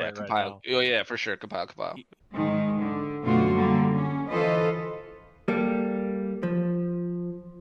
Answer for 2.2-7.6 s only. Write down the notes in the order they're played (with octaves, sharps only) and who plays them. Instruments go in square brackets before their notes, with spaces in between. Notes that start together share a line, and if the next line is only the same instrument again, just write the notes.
[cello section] G#2 D#3 G#3
D3
F#2 B2 D3 A3 F4 F#4
D3 G3 A#3
C#4
E3 F4 A4 B4 C5 D#5
[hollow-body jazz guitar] G3 A#3 G4 A4
F3